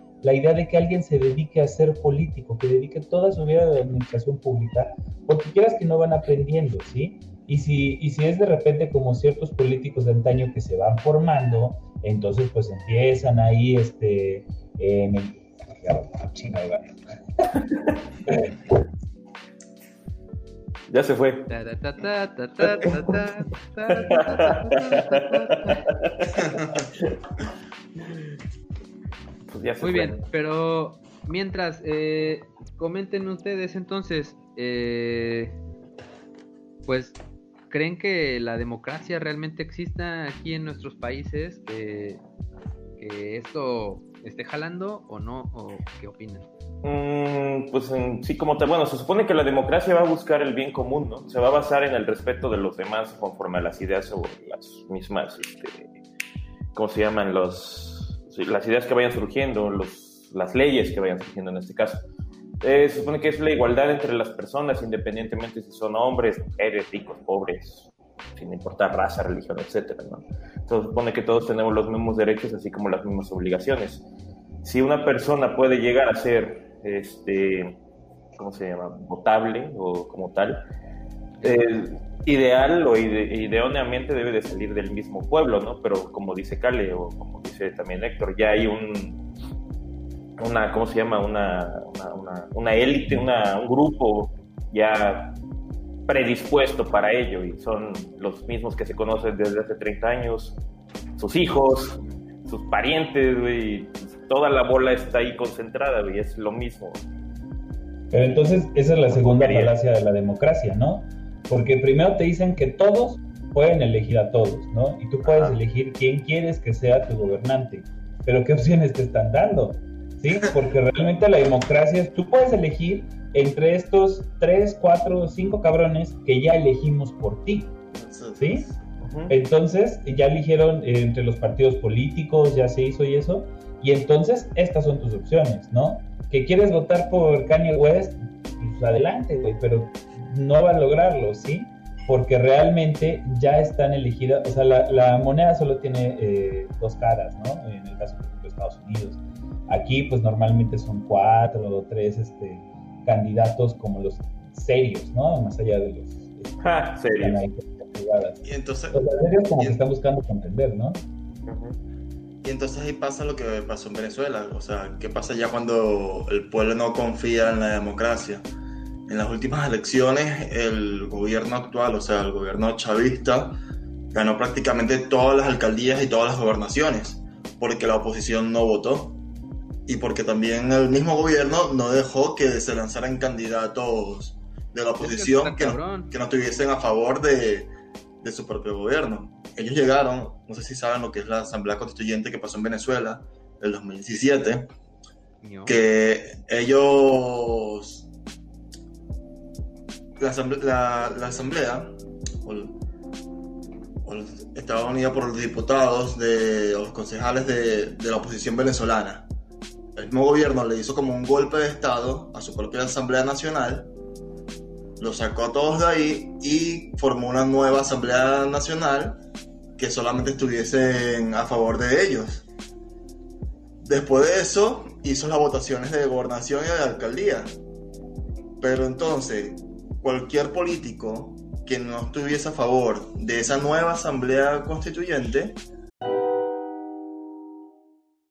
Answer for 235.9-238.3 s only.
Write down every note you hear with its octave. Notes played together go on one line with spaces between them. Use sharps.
D#4 G4 B4 E5 F#5